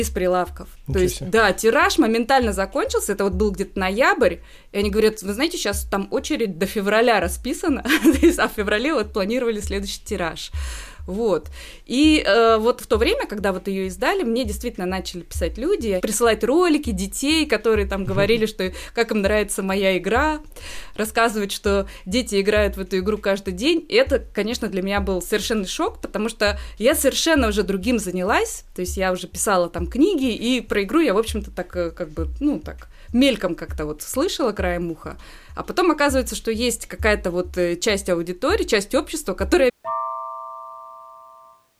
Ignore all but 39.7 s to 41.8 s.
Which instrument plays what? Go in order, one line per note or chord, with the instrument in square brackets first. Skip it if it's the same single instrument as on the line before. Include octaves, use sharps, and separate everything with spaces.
[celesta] E5 A#5 C6 D6